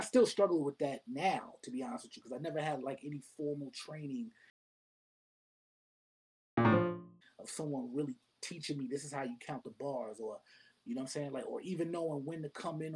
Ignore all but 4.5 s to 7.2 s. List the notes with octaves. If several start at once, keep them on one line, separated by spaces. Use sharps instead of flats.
A#2
A2
F3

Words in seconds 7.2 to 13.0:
of someone really teaching me this is how you count the bars or you know what I'm saying? Like or even knowing when to come in